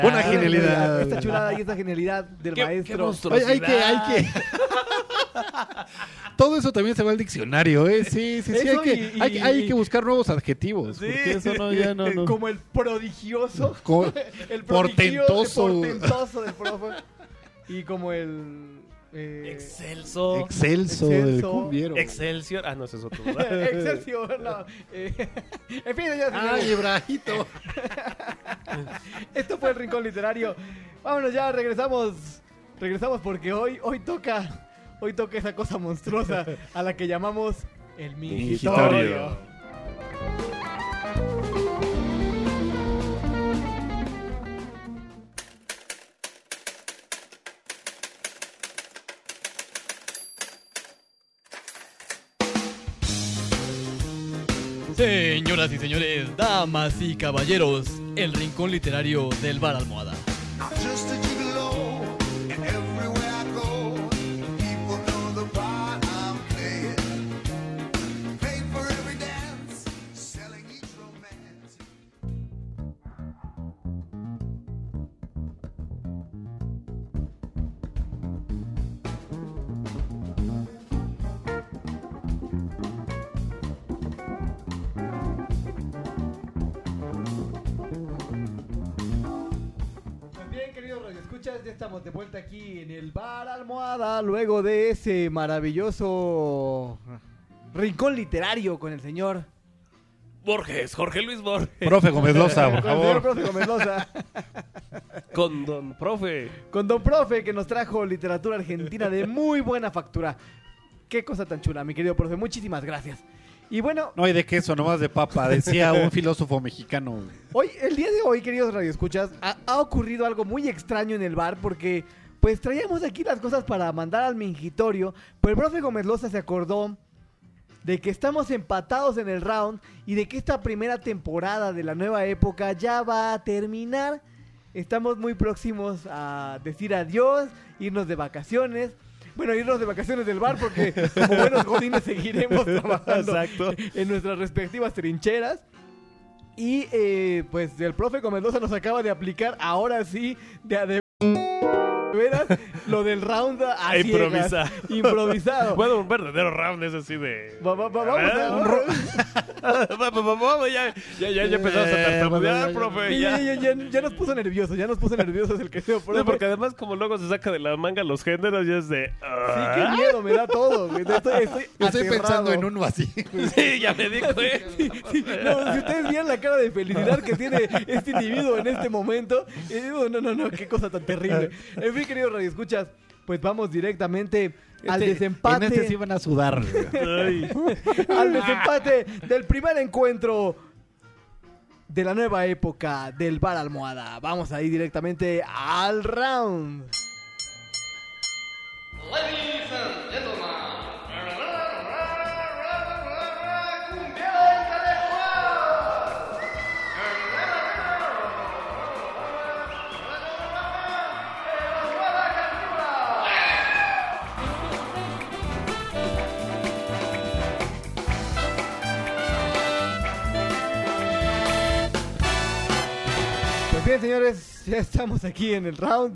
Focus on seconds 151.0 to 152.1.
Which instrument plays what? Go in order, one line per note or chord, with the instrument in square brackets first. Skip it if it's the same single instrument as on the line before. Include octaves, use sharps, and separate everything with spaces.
[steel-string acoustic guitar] G#3
F#4
[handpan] D#4 A#4 B4
G4